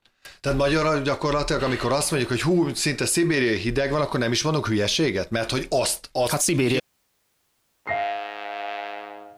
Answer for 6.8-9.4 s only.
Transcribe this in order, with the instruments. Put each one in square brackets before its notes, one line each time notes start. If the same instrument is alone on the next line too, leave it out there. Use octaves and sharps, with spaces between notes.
[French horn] G#2 [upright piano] F5 A#6 C7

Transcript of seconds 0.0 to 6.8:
Tehát magyarul gyakorlatilag, amikor azt mondjuk, hogy hú, szinte szibériai hideg van, akkor nem is mondunk hülyeséget, mert hogy azt, azt hát Szibéria,